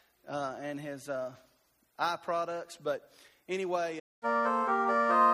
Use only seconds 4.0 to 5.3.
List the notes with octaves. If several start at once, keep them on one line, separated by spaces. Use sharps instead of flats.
A#3 A#4 D5
A4 C5
A#3 G4 A#4
A#4 D5
F4 C5 D#5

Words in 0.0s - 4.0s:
uh, and his uh, eye products. But anyway,